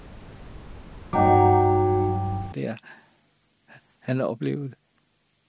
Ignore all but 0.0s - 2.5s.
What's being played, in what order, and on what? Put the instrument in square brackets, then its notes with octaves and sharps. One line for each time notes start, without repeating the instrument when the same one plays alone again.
[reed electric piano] G2 G5 D6 [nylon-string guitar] F#3 D#4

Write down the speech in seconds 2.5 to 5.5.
der, han har oplevet